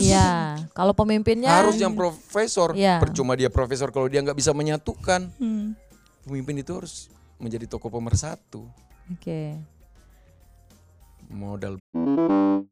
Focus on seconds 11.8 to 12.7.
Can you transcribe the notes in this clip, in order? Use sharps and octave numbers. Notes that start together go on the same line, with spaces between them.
E2
C#3
E3
G2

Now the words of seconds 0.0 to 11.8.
Iya, kalau pemimpinnya Harus yang profesor. Iya. Percuma dia profesor kalau dia nggak bisa menyatukan. Hmm. Pemimpin itu harus menjadi tokoh pemersatu. Oke. Modal